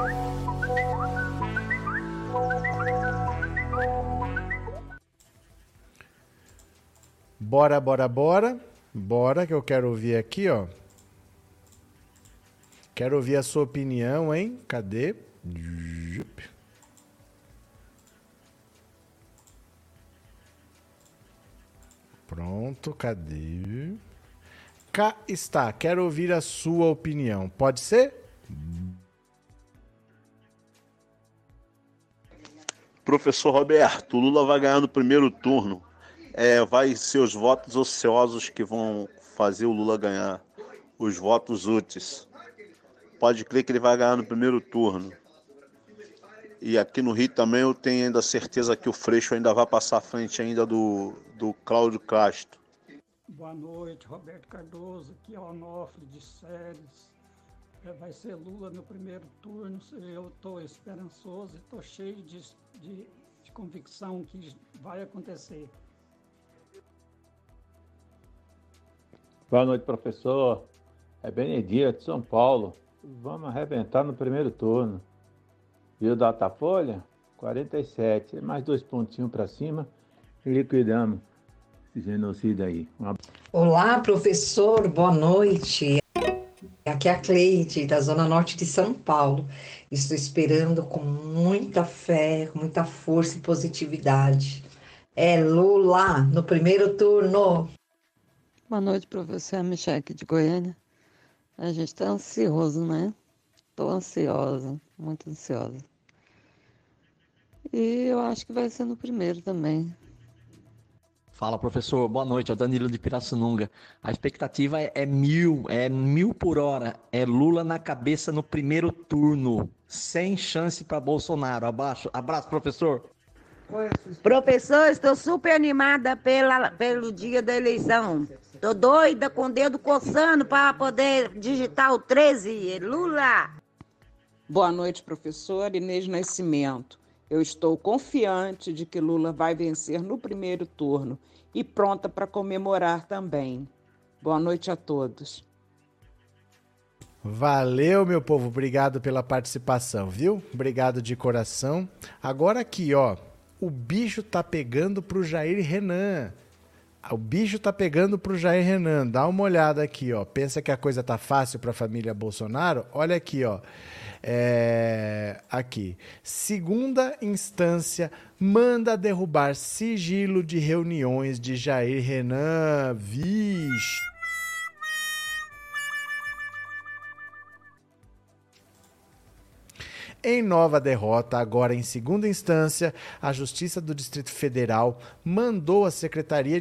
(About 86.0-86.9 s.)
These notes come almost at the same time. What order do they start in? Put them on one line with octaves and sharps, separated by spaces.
F4 G5 B4 D#5 F#4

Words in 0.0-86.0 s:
Bora, bora, bora. Bora que eu quero ouvir aqui, ó. Quero ouvir a sua opinião, hein? Cadê? Pronto, cadê? Cá está. Quero ouvir a sua opinião. Pode ser? Professor Roberto, Lula vai ganhar no primeiro turno é, vai ser os votos ociosos que vão fazer o Lula ganhar, os votos úteis. Pode crer que ele vai ganhar no primeiro turno. E aqui no Rio também eu tenho ainda certeza que o Freixo ainda vai passar à frente ainda do, do Cláudio Castro. Boa noite, Roberto Cardoso, aqui é o Onofre de Séries. É, vai ser Lula no primeiro turno. Eu estou esperançoso, estou cheio de, de, de convicção que vai acontecer. Boa noite, professor. É Benedito, de São Paulo. Vamos arrebentar no primeiro turno. Viu o Datafolha? 47. Mais dois pontinhos para cima e liquidamos esse genocídio aí. Uma... Olá, professor. Boa noite.